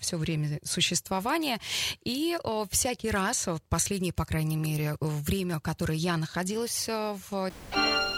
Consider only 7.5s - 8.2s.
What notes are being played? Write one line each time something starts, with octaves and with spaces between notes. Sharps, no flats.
A3 D4 G4 F6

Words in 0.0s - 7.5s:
все время существования. И всякий раз, последнее, по крайней мере, время, которое я находилась э, в